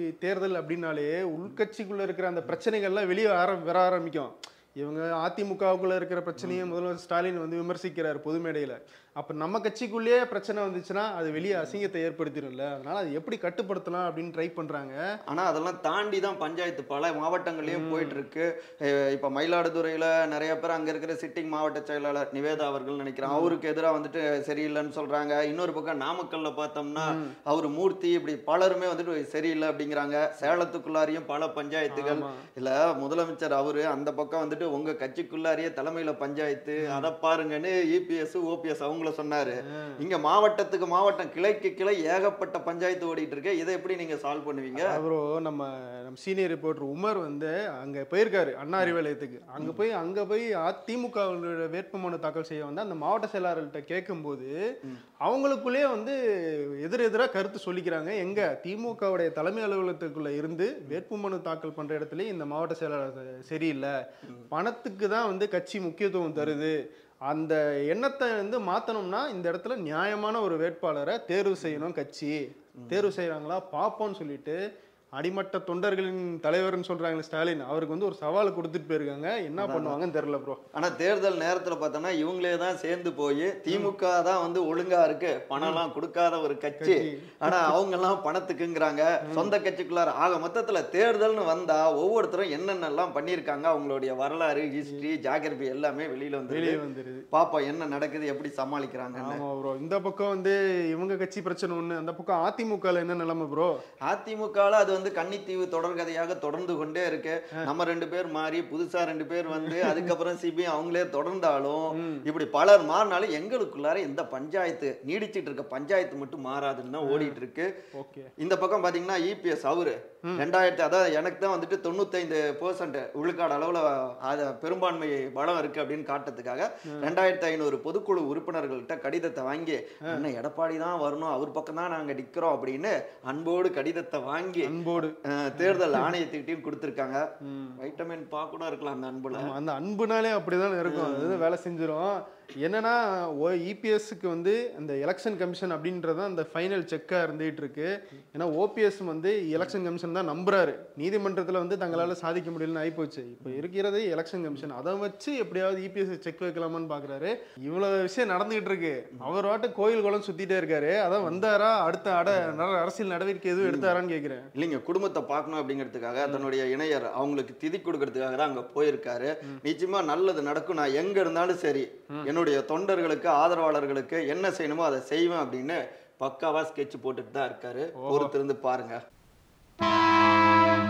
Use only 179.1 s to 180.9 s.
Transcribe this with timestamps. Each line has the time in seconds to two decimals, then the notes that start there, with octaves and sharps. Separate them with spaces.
179.81 G#2 E4 C6